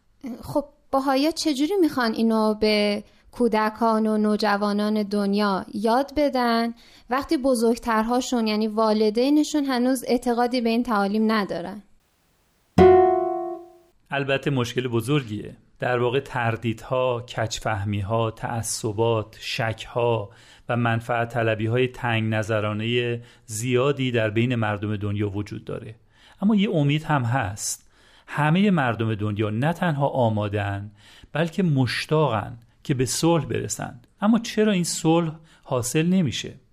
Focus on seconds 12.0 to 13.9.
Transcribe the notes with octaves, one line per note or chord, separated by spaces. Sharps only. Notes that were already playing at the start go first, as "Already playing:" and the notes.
F4 F#4 E5